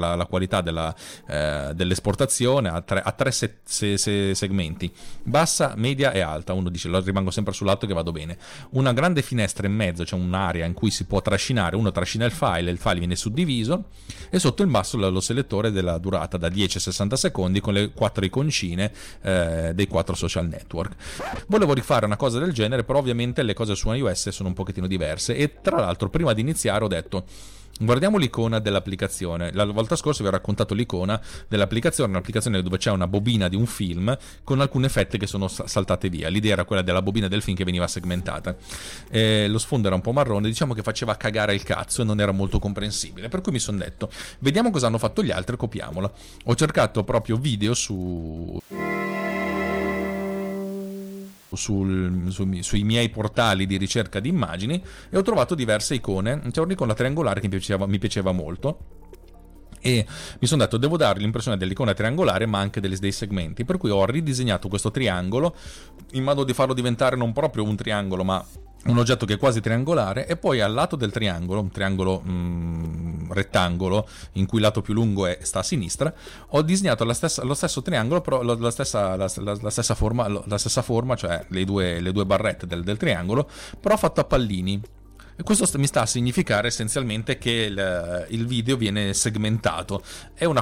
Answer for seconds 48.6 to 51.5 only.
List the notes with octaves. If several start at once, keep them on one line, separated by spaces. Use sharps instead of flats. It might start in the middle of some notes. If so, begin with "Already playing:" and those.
D#2 G3 F4 E5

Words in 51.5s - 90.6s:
sul, su, sui miei portali di ricerca di immagini e ho trovato diverse icone. C'è un'icona triangolare che mi piaceva, mi piaceva molto e mi sono detto devo dare l'impressione dell'icona triangolare ma anche dei, segmenti. Per cui ho ridisegnato questo triangolo in modo di farlo diventare non proprio un triangolo ma un oggetto che è quasi triangolare. E poi al lato del triangolo, un triangolo mm, rettangolo in cui il lato più lungo è, sta a sinistra, ho disegnato stessa, lo stesso triangolo, però la, la, stessa, la, la, stessa, forma, la stessa forma, cioè le due, le due barrette del, del triangolo, però fatto a pallini e questo mi sta a significare essenzialmente che il, il video viene segmentato. È una